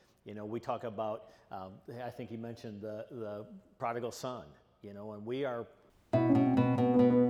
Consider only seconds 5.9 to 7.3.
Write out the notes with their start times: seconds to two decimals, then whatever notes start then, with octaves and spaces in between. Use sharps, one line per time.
6.13 B2 E4
6.29 C#4
6.35 B2
6.45 C4
6.57 B2 C4
6.78 B2 B3
6.94 B3
6.99 B2
7.10 B3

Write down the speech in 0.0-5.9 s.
You know, we talk about, um, I think he mentioned the, the prodigal son, you know, and we are,